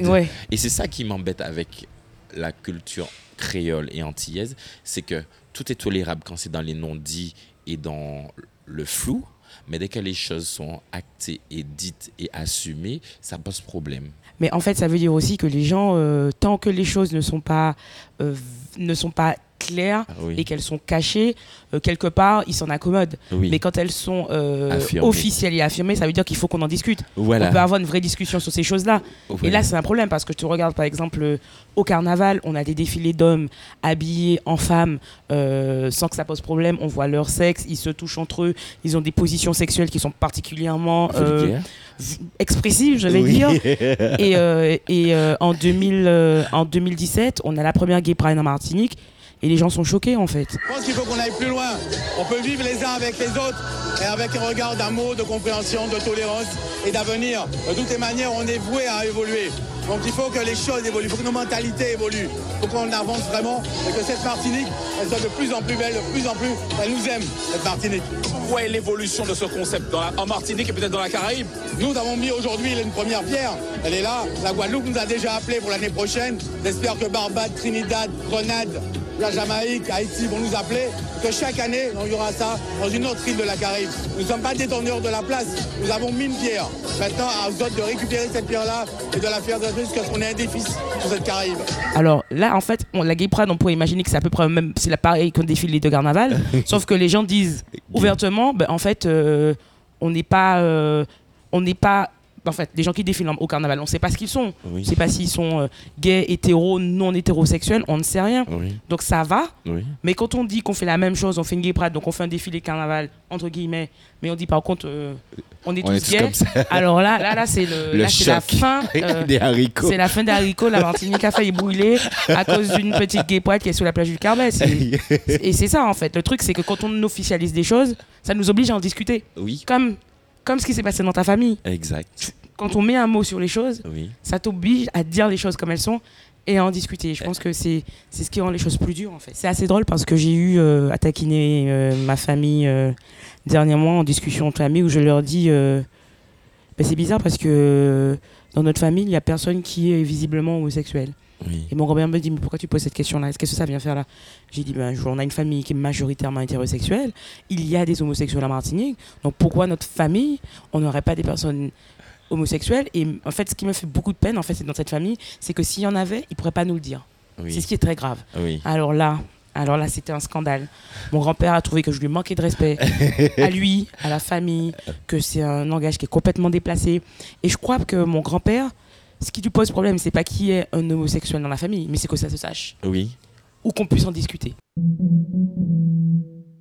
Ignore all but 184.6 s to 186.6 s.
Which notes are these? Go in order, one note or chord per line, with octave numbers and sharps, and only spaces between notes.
E3
F#3
E3
F#3
F#3
E3